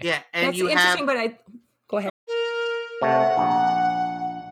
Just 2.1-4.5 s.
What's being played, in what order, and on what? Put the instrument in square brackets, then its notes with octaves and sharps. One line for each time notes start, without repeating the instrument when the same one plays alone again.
[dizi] A#4
[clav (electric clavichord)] C3 A3 [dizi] F#5
[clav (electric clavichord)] A#1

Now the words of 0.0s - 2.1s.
Yeah, and That's you have interesting, but I go ahead.